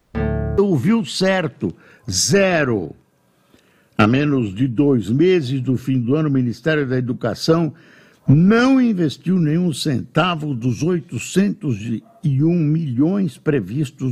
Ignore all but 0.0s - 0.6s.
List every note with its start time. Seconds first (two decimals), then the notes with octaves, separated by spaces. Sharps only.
0.14 D2 A2 D3 F3 A3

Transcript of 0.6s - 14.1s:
ouviu certo, zero. A menos de dois meses do fim do ano, o Ministério da Educação não investiu nenhum centavo dos 801 milhões previstos